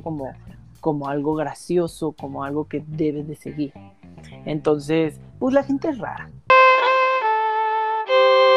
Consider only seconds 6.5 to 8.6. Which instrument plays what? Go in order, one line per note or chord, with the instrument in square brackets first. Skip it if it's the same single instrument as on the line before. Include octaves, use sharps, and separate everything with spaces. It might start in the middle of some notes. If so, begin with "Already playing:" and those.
Already playing: [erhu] C5
C5
A4
[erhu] G4 [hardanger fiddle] C5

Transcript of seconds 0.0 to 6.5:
como, como algo gracioso, como algo que debes de seguir. Entonces, pues la gente es rara,